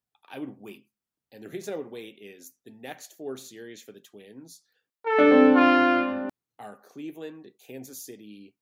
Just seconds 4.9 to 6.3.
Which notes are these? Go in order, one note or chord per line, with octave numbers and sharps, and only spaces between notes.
A4
D4
C4
F4